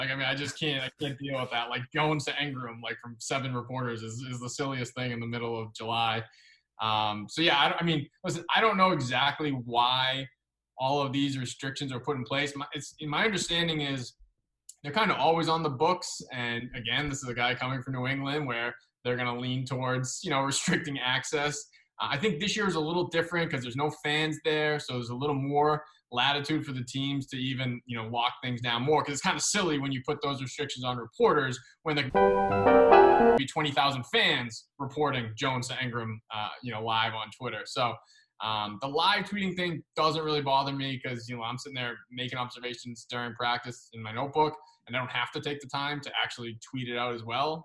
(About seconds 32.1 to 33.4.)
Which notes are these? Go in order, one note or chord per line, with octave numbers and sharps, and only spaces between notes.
G3 B4 G5
G2 F5 E6
C4 A#4 D5 F#5 G5
F4 G4 E5 G#5 E6 F#6
A#3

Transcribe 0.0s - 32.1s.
Like I mean, I just can't. I can't deal with that. Like going to Engram, like from seven reporters, is, is the silliest thing in the middle of July. Um, so yeah, I, I, mean, listen, I don't know exactly why all of these restrictions are put in place. My, my understanding is they're kind of always on the books. And again, this is a guy coming from New England where they're going to lean towards you know restricting access. Uh, I think this year is a little different because there's no fans there, so there's a little more latitude for the teams to even you know lock things down more. Because it's kind of silly when you put those restrictions on reporters when there could